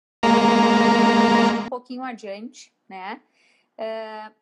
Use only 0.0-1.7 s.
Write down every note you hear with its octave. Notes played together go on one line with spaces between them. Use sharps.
G#3 A#3 A#5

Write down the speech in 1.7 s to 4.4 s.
pouquinho adiante, né? É,